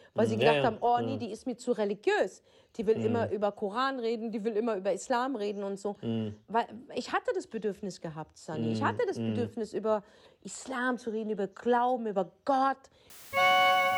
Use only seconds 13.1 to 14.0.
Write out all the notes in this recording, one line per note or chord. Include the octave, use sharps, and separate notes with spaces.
C#5 F#5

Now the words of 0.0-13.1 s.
Weil sie gedacht ja, haben, oh nee, die ist mir zu religiös. Die will immer über Koran reden, die will immer über Islam reden und so. Weil ich hatte das Bedürfnis gehabt, Sunny. Ich hatte das Bedürfnis, über Islam zu reden, über Glauben, über Gott